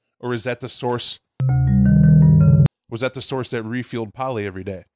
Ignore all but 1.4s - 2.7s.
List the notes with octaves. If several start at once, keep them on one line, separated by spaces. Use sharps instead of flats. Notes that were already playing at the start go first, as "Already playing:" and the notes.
Already playing: C3
D2
G3
D#3
D#3
G2
C#3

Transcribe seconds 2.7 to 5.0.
Was that the source that refueled Polly every day?